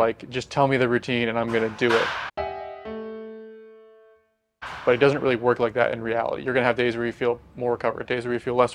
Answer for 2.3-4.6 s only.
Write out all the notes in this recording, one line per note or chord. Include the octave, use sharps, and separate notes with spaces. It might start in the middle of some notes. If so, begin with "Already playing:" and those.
G4 D#5 E5 F#5 G#5
A3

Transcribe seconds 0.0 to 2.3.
like just tell me the routine and i'm going to do it